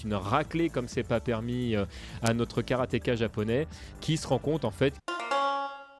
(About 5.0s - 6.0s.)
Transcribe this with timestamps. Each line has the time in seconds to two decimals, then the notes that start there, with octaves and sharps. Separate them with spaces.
5.08 F4
5.20 A#3
5.31 C#4